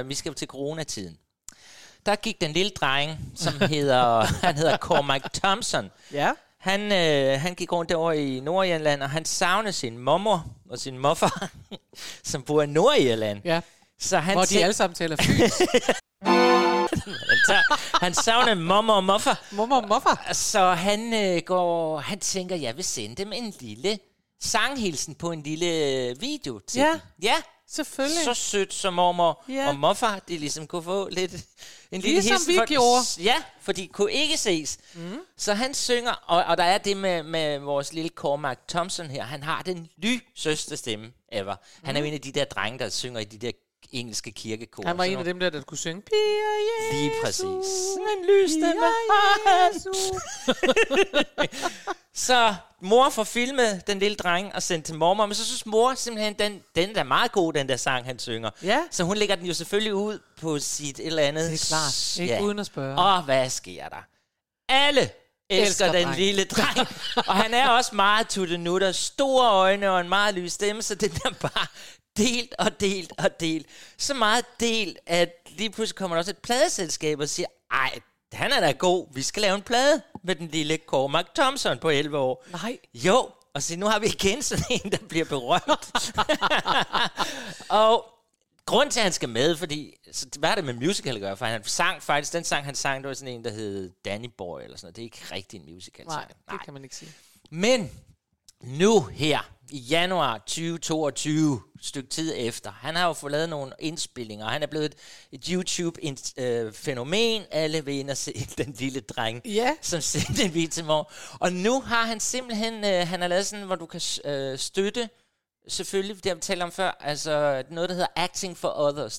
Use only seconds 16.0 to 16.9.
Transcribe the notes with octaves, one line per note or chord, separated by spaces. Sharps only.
G3 B3 F4 F#5 A5 C6